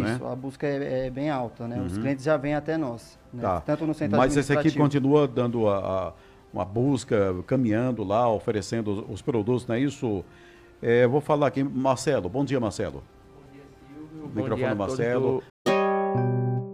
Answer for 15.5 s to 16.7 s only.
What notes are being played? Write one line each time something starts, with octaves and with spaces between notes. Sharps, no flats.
G3 C#5 D#5
B2 G5